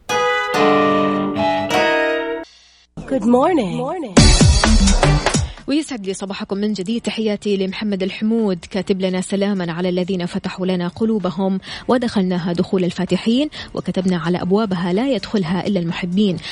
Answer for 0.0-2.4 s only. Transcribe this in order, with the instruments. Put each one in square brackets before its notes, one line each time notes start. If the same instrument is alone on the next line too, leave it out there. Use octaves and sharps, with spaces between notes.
[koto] G#4 G#5 [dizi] B4
[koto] D3 D4 [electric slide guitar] G3 F4 [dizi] D#5
[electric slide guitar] G2 G#5 [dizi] E5
[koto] E4 F#4 [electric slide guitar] A#4 [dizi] D#5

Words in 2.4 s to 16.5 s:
Good morning. Good morning. ويسعد لي صباحكم من جديد. تحياتي لمحمد الحمود كاتب لنا سلاما على الذين فتحوا لنا قلوبهم ودخلناها دخول الفاتحين وكتبنا على أبوابها لا يدخلها إلا المحبين.